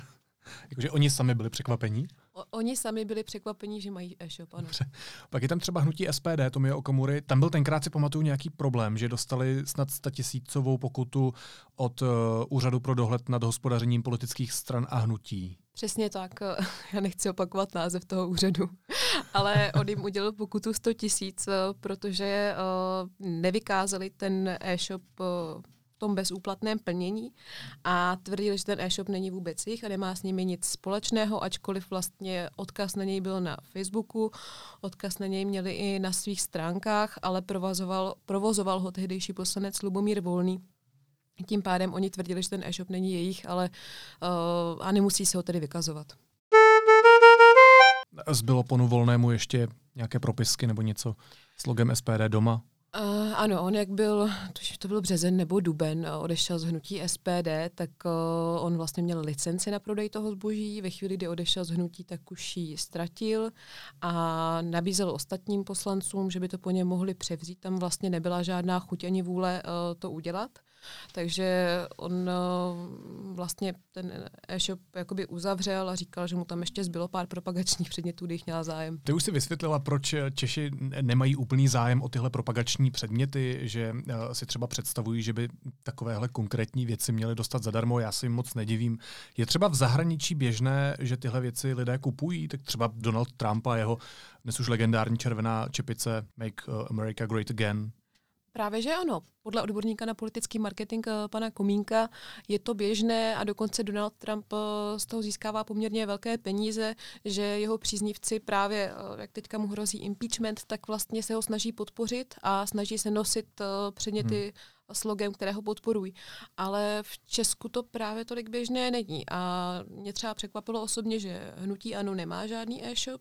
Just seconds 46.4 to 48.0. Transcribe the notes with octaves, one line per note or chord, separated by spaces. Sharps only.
A4
A4
A#4
A#4
A#4
C5
G5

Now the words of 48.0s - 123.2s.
Zbylo panu Volnému ještě nějaké propisky nebo něco s logem SPD doma? Uh, ano, on jak byl, tuž to byl březen nebo duben, odešel z hnutí SPD, tak uh, on vlastně měl licenci na prodej toho zboží. Ve chvíli, kdy odešel z hnutí, tak už ji ztratil a nabízel ostatním poslancům, že by to po něm mohli převzít. Tam vlastně nebyla žádná chuť ani vůle uh, to udělat. Takže on uh, vlastně ten e-shop jakoby uzavřel a říkal, že mu tam ještě zbylo pár propagačních předmětů, když měl zájem. Ty už si vysvětlila, proč Češi nemají úplný zájem o tyhle propagační předměty, že uh, si třeba představují, že by takovéhle konkrétní věci měli dostat zadarmo. Já si jim moc nedivím. Je třeba v zahraničí běžné, že tyhle věci lidé kupují, tak třeba Donald Trump a jeho dnes už legendární červená čepice Make America Great Again Právě, že ano. Podle odborníka na politický marketing eh, pana Komínka je to běžné a dokonce Donald Trump eh, z toho získává poměrně velké peníze, že jeho příznivci právě, eh, jak teďka mu hrozí impeachment, tak vlastně se ho snaží podpořit a snaží se nosit předměty hmm s logem, které ho podporují. Ale v Česku to právě tolik běžné není. A mě třeba překvapilo osobně, že Hnutí Ano nemá žádný e-shop.